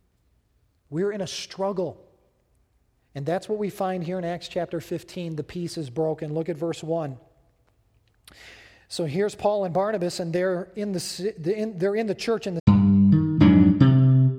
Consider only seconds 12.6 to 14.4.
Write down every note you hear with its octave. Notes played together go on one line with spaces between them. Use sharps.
G2
D#3
F2 G#2 F#3 D4
C3